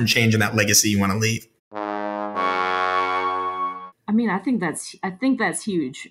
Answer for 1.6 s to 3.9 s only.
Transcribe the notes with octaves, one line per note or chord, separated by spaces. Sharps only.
G#2
F#2 C#6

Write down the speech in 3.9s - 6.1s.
I mean, I think that's I think that's huge.